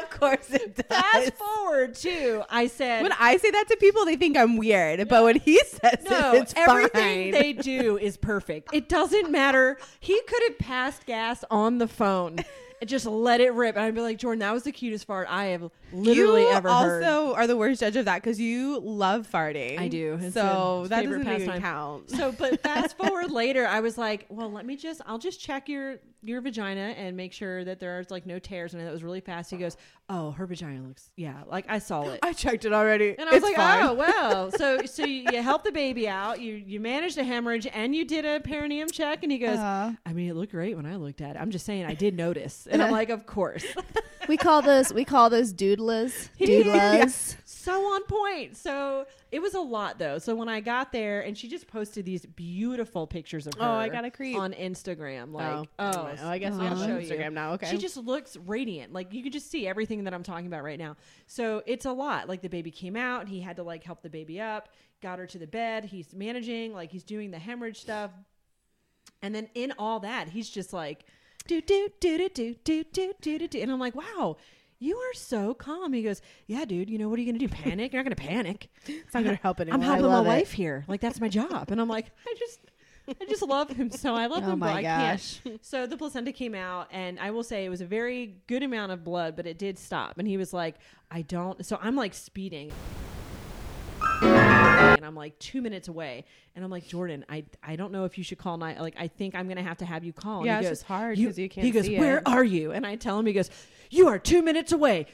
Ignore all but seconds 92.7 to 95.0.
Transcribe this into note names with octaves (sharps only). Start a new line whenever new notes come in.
D#6 E6 G6
A3 B3 E4 F#4 C#5
G#1 B2 C6 G#6 A6
G#1 A5 D6 D#7
C5 C6 F6
D#2 F4 G#4 D5 F#5 B6